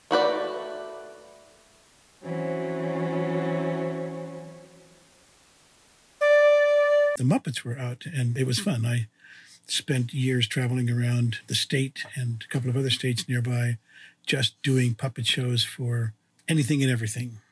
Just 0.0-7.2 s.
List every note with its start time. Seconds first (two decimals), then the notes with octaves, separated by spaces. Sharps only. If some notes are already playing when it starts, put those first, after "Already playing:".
0.11 A3 F#4 B4 D5
2.24 E3 F#3 C4 C#4
6.21 D5